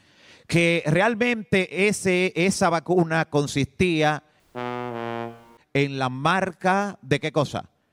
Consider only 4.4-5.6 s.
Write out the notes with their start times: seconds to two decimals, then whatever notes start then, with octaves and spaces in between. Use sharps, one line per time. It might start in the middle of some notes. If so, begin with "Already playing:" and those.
4.55 B2
4.92 A#2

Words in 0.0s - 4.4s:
que realmente ese, esa vacuna consistía